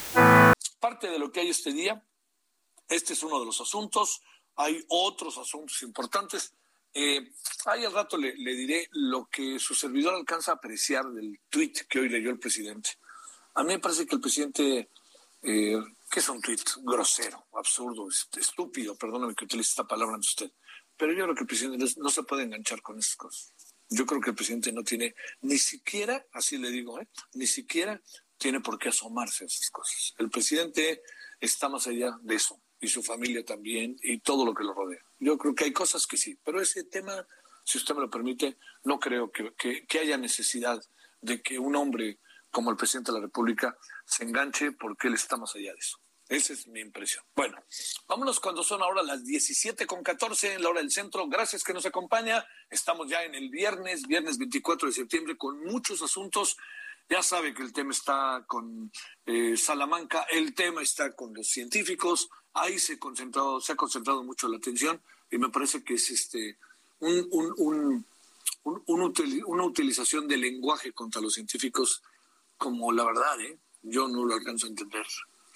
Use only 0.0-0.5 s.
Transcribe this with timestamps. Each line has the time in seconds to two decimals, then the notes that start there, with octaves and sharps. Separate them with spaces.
0.16 A2 E3 A3 B3 B4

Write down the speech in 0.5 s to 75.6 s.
parte de lo que hay este día, este es uno de los asuntos, hay otros asuntos importantes. Eh, ahí al rato le, diré lo que su servidor alcanza a apreciar del tuit que hoy leyó el presidente. A mí me parece que el presidente, eh, que es un tuit grosero, absurdo, estúpido, perdóname que utilice esta palabra ante usted, pero yo creo que el presidente no se puede enganchar con esas cosas. Yo creo que el presidente no tiene ni siquiera, así le digo, ¿eh? ni siquiera tiene por qué asomarse a esas cosas. El presidente está más allá de eso. Y su familia también y todo lo que lo rodea. Yo creo que hay cosas que sí, pero ese tema, si usted me lo permite, no creo que, que haya necesidad de que un hombre como el presidente de la República se enganche porque él está más allá de eso. Esa es mi impresión. Bueno, vámonos cuando son ahora las 17 con 14 en la hora del centro. Gracias que nos acompaña. Estamos ya en el viernes, viernes 24 de septiembre, con muchos asuntos. Ya sabe que el tema está con eh, Salamanca, el tema está con los científicos. Ahí se, concentrado, se ha concentrado mucho la atención y me parece que es este un, un, un, una utilización del lenguaje contra los científicos como la verdad, ¿eh? yo no lo alcanzo a entender